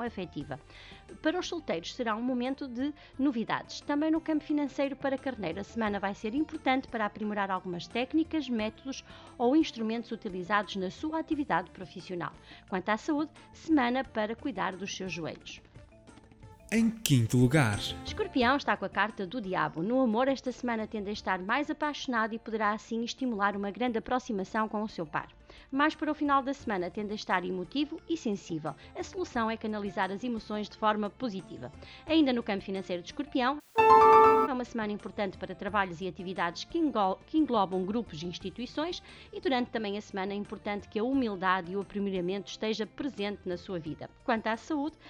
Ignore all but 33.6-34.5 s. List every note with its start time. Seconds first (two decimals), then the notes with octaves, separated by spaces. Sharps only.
33.78 A4 A5
33.90 C6
34.01 D6
34.13 D6
34.24 E6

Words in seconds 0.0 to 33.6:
afetiva. Para os solteiros será um momento de novidades. Também no campo financeiro para Carneiro, a semana vai ser importante para aprimorar algumas técnicas, métodos ou instrumentos utilizados na sua atividade profissional. Quanto à saúde, semana para cuidar dos seus joelhos. Em quinto lugar, Escorpião está com a carta do Diabo. No amor, esta semana tende a estar mais apaixonado e poderá assim estimular uma grande aproximação com o seu par mas para o final da semana tende a estar emotivo e sensível. A solução é canalizar as emoções de forma positiva. Ainda no campo financeiro de Escorpião,